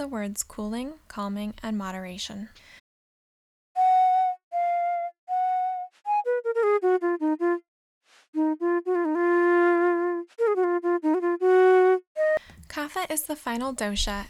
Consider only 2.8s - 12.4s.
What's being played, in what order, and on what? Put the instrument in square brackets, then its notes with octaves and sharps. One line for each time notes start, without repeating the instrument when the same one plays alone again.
[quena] F#5
F5
F#5
G#5
B4
A#4
A#4
G#4
F#4
F4
D#4
F4
D#4
F4
F#4
F4
D#4
F4
A#4
G#4
F#4
F4
F4
D#4
F#4
F4
F#4
D#5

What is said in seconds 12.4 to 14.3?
Kapha is the final dosha